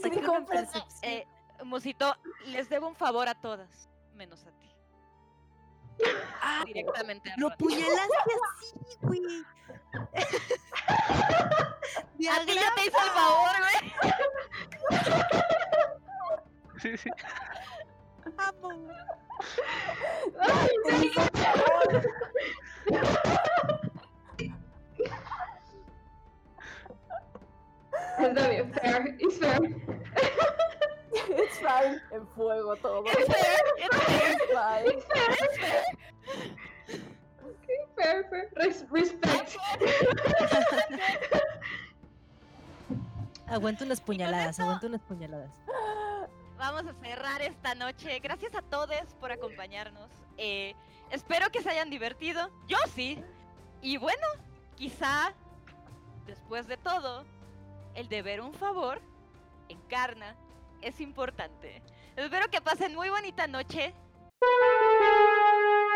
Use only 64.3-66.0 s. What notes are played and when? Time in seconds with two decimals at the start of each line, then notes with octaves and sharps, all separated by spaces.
64.42 B4
64.61 A4
64.81 A4
65.00 G#4